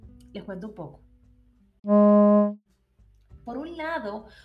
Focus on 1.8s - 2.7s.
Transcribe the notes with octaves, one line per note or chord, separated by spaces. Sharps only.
G#3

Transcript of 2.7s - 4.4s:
Por un lado,